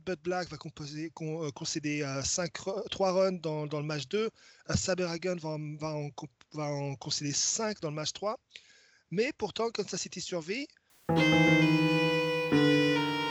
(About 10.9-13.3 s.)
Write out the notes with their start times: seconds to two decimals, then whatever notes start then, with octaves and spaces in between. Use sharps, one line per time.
11.09 E3
11.17 D#3 C5
11.32 E3
11.47 D#3
11.62 B4
12.52 D3 B4
12.96 A#4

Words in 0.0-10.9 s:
Bud Black va euh, concéder euh, 5, 3 runs dans, le match 2. Euh, Saberhagen va, va, en, concéder 5 dans le match 3. Mais pourtant, Kansas City survit.